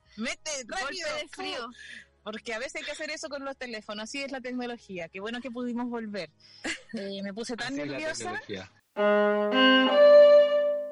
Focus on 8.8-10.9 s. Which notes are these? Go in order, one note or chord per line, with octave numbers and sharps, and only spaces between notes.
G#3
C4
D5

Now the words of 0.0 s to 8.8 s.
mete rápido de frío. Porque a veces hay que hacer eso con los teléfonos, así es la tecnología. Qué bueno que pudimos volver. Eh, me puse tan nerviosa.